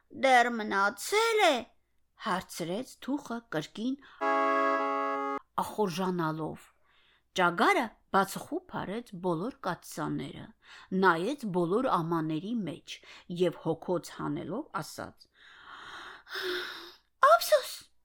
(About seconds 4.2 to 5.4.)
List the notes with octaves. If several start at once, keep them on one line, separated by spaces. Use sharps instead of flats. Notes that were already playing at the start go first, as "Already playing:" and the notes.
Already playing: C#4 E4 G#4 C#5 E5
C#4 G#4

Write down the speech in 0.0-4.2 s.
դեռ մնացել է, հարցրեց թուխը կրկին